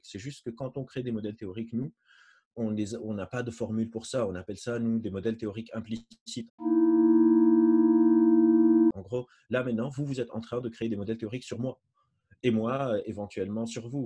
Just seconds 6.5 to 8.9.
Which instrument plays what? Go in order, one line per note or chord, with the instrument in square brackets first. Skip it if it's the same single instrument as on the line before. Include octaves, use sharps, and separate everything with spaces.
[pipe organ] A#3 D#4 E4